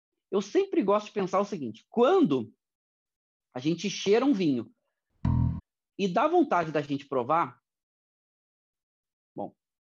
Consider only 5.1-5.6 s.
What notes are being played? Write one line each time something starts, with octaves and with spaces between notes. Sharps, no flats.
E1